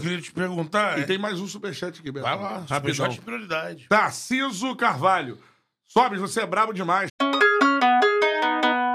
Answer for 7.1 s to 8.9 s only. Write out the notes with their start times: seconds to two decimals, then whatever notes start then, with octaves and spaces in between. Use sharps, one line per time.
7.20 C#4
7.33 D#6
7.41 G#4 F6
7.61 C#4 F6
7.81 B3
8.02 G#4 F6
8.22 D#4
8.42 B3
8.63 B3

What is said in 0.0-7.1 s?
queria te perguntar. E é- tem mais um superchat aqui, Beto. Vai lá, Rapidão. superchat de prioridade. Tarciso Carvalho. Sobes, você é brabo demais.